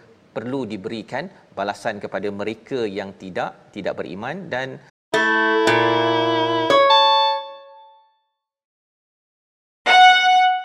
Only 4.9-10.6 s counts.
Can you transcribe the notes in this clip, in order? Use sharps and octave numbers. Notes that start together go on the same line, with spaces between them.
A3 E4
A#2
C#5
A5
F#5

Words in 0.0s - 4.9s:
perlu diberikan balasan kepada mereka yang tidak tidak beriman dan